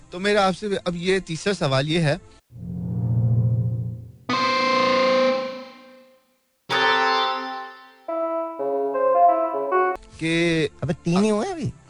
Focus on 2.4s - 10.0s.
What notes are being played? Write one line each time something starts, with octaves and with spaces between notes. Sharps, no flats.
F1 A#1
B3 C5
C4 G4 A4 C#5 A#5 D#6 F#6 A6
E4
C#3
C5
F4
E4
C#3
F#4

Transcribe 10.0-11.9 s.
कि अबे तीन ही हुए अभी?